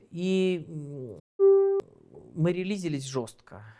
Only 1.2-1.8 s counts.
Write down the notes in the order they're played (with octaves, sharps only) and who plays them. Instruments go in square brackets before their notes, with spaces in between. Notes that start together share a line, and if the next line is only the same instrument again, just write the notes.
[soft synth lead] G4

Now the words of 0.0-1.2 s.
И